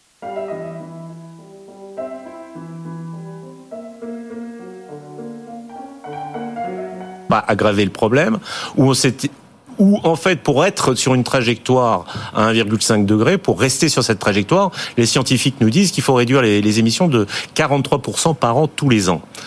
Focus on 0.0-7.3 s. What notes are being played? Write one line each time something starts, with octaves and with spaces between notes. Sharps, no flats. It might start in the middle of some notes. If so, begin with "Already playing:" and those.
G3 F5
E5
E3 D#5
E5
E3
E4
G3
G3
C4 E5
E4
E3
E3
G3
C4
A#3 E5
A#3
A#3
F#3
D3
A#3
A#3 F5
G5
C#4
D3 F#5
G5
A#3 F#5
F5
F#3
E5
F#3
F#5